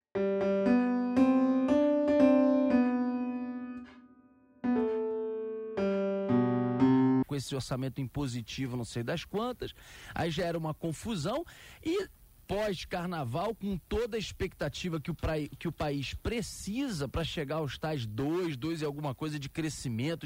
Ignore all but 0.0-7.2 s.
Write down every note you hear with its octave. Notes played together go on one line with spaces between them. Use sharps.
G3
G3
B3
C4
D4
D4
C4
B3
B3
A3
G3
B2
C3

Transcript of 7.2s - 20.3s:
com esse orçamento impositivo, não sei das quantas. Aí já era uma confusão e pós-carnaval, com toda a expectativa que o, que o país precisa para chegar aos tais dois, dois e alguma coisa de crescimento,